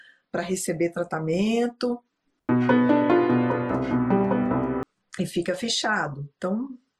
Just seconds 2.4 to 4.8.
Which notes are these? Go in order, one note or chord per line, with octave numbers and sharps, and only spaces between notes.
B2
B3
D4
F4
B2
B3
C2
B2
G3
B3
C2